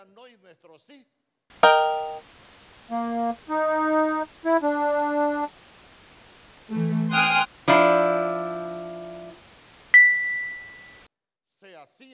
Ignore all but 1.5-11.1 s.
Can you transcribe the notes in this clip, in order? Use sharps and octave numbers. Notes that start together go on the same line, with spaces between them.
A#4 D#5 G5
A#3
D#4
E4
D4
E3 A3
G5 G#5 C6 D#6 F6 F#6
F3 D4 E4
B6